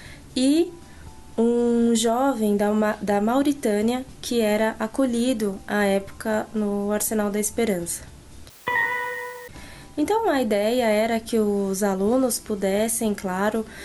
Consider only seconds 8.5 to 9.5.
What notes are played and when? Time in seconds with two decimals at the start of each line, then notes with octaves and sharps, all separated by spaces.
8.68 B4
8.75 A#5
8.83 B4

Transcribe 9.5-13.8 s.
Então a ideia era que os alunos pudessem, claro,